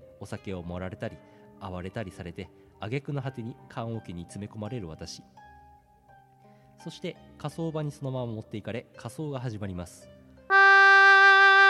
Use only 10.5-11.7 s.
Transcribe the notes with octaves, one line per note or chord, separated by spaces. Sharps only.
G4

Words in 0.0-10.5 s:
お酒を盛られたり暴れたりされて挙句の果てに棺桶に詰め込まれる私。そして火葬場にそのまま持っていかれ火葬が始まります。